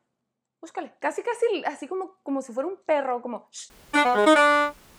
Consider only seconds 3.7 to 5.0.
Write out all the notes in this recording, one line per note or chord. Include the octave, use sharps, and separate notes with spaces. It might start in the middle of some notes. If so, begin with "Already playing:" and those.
D4
B3
G#3
D#4
D4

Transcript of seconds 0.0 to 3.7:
búscale. Casi, casi, así como, como si fuera un perro, como,